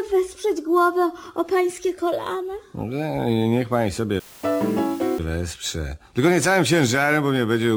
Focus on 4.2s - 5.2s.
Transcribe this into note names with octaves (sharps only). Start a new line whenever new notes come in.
D4 B4 E5
A2 D#3 G3
C#4 E4
C4 E4 F#4